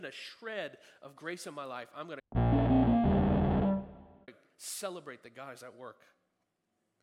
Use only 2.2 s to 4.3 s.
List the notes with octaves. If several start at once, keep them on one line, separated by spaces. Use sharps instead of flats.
A#1 A#2
C#4
C4
A#3
F1 D#2 C#3 G3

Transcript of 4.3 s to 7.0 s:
to celebrate God is at work.